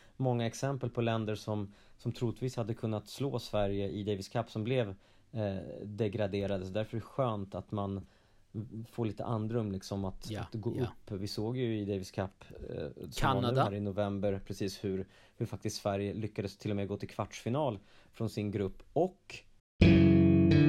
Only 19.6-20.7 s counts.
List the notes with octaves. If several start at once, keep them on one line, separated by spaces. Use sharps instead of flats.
F#2 C#3 E3
D3